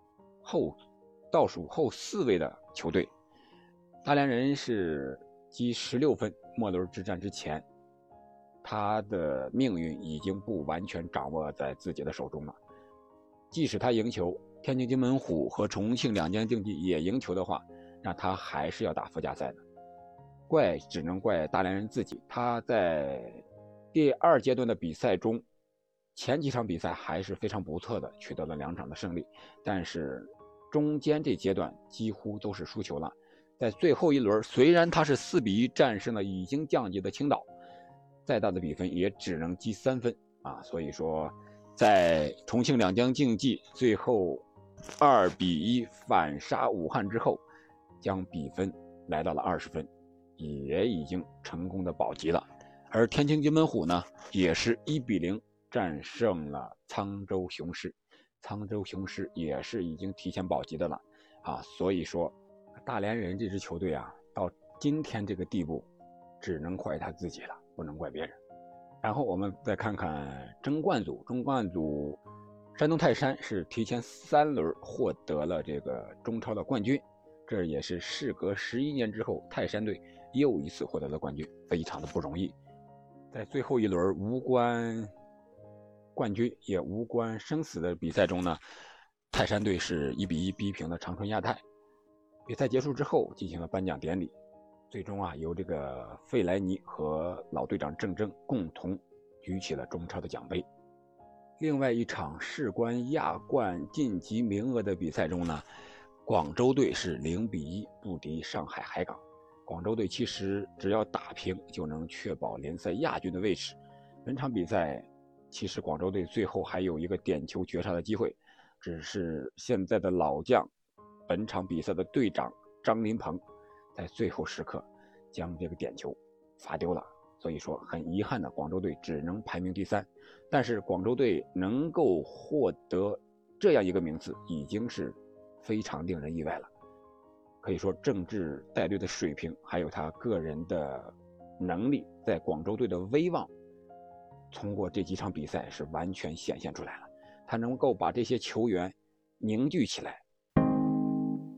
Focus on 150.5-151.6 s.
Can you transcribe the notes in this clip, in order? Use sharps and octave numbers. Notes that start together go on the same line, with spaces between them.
D#3 G#3 C4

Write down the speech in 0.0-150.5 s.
后倒数后四位的球队。大连人是积十六分，末轮之战之前，他的命运已经不完全掌握在自己的手中了。即使他赢球，天津津门虎和重庆两江竞技也赢球的话。那他还是要打附加赛的，怪只能怪大连人自己。他在第二阶段的比赛中，前几场比赛还是非常不错的，取得了两场的胜利。但是中间这阶段几乎都是输球了。在最后一轮，虽然他是四比一战胜了已经降级的青岛，再大的比分也只能积三分啊。所以说，在重庆两江竞技最后二比一反杀武汉之后。将比分来到了二十分，也已经成功的保级了。而天津津门虎呢，也是一比零战胜了沧州雄狮，沧州雄狮也是已经提前保级的了啊。所以说，大连人这支球队啊，到今天这个地步，只能怪他自己了，不能怪别人。然后我们再看看争冠组，争冠组，山东泰山是提前三轮获得了这个中超的冠军。这也是事隔十一年之后，泰山队又一次获得了冠军，非常的不容易。在最后一轮无关冠军也无关生死的比赛中呢，泰山队是一比一逼平了长春亚泰。比赛结束之后，进行了颁奖典礼，最终啊，由这个费莱尼和老队长郑铮共同举起了中超的奖杯。另外一场事关亚冠晋级名额的比赛中呢。广州队是零比一不敌上海海港。广州队其实只要打平就能确保联赛亚军的位置。本场比赛其实广州队最后还有一个点球绝杀的机会，只是现在的老将，本场比赛的队长张林鹏在最后时刻将这个点球罚丢了。所以说很遗憾的，广州队只能排名第三。但是广州队能够获得这样一个名次，已经是。非常令人意外了，可以说郑智带队的水平，还有他个人的能力，在广州队的威望通过这几场比赛是完全显现出来了。他能够把这些球员凝聚起来，